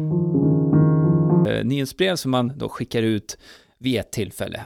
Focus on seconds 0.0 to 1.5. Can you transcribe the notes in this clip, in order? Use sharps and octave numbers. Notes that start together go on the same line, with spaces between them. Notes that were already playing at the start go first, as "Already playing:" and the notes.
Already playing: D#3
F3
C#3
D#3
D#3
F3
F3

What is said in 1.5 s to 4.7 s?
nyhetsbrev som man då skickar ut vid ett tillfälle.